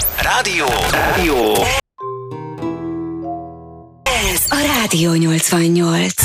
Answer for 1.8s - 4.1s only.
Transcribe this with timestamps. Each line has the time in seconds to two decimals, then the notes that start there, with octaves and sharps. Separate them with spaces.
1.98 B2 G4 C6
2.31 D#3
2.58 E2 E3 E4
3.22 C#5 F5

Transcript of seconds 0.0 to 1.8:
Rádió. Rádió.